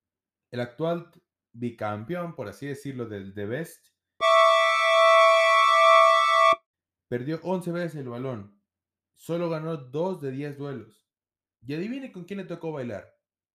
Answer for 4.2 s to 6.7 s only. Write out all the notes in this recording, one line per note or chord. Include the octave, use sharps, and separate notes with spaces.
E5 C#6 D6